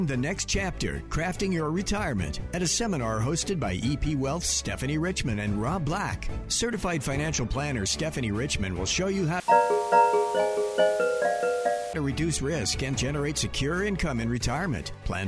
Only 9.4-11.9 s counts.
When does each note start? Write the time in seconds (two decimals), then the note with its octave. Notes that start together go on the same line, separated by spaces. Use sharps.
9.48 B4 D5 F5 A#5
9.70 G#4
9.92 B4 D5 F5 A#5
10.13 G#4
10.35 C5 D#5 G#5
10.57 G#4
10.78 C5 D#5 G#5
11.00 B4
11.22 D5 F5
11.43 B4
11.65 D5 F5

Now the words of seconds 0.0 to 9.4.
the next chapter, Crafting Your Retirement, at a seminar hosted by EP Wealth's Stephanie Richman and Rob Black. Certified financial planner Stephanie Richman will show you how